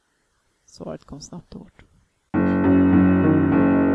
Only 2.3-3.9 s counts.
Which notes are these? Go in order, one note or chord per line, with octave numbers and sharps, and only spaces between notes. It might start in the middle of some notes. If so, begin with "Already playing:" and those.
F#1
F#2
F#1
D#3
F#1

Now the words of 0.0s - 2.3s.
Svaret kom snabbt och hårt.